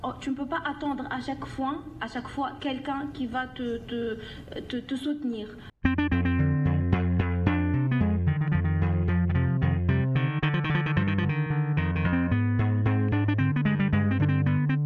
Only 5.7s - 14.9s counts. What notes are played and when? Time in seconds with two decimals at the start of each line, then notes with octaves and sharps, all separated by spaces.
5.84 F2 C4
5.98 D4
6.11 F2 C4
6.25 C4
6.39 D3
6.65 F2
6.92 F2
7.19 F2
7.46 F2 D4
7.73 C3
7.91 B3
8.00 F2 G#3
8.26 D3 D#3
8.41 D#3
8.52 F2 F3
8.64 D#3
8.81 F2
9.08 F2 F3
9.29 D#3
9.35 C3 F3
9.62 F2 D#3
9.88 C3 G3
10.15 D3 D#3
10.43 D3 D#3
10.54 F3
10.64 D#3
10.70 D3 F3
10.86 D#3
10.96 G2 F3
11.07 D#3
11.18 D3 F3
11.29 D#3
11.50 D3
11.77 F2 D#3
11.95 D#3
12.04 F2
12.13 C4
12.31 G#2 B3
12.59 G#2
12.85 G#2 C4
13.11 G#2 D4
13.28 D4
13.38 D3 C4
13.56 B3
13.65 G2 G#3
13.79 G3
13.93 G2 G#3
14.11 C4
14.20 D3 D4
14.29 C4
14.46 D3 B3
14.69 C4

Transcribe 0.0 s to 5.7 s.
tu ne peux pas attendre à chaque fois, à chaque fois, quelqu'un qui va te, te, te, te soutenir.